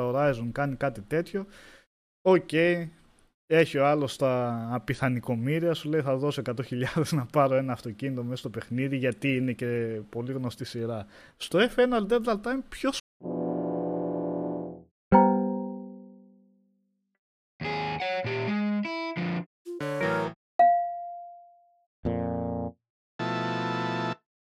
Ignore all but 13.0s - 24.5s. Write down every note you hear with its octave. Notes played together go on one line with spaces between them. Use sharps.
E2 B2 F3 D4
G3 B3 C5 G5 A#5
D#2 G#4
C#5 F#5
A#2 G4
G#3
E4
D3 F3
F4
D3 C#5
A2 E3 F#3 A#4
F5
F2 A#2
B2 F3 A3 E4 A5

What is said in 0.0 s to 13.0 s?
Horizon κάνει κάτι τέτοιο. Οκ, έχει ο άλλος τα απίθανα εκατομμύρια, σου λέει θα δώσω 100.000 να πάρω ένα αυτοκίνητο μέσα στο παιχνίδι γιατί είναι και πολύ γνωστή σειρά. Στο F1 Delta Time ποιο